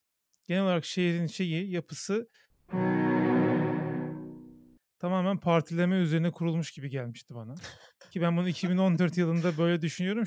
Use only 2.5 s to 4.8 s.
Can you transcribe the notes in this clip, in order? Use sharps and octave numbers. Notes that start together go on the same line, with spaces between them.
B2 D#3 F#3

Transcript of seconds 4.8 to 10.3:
tamamen partileme üzerine kurulmuş gibi gelmişti bana. Ki ben bunu 2014 yılında böyle düşünüyorum.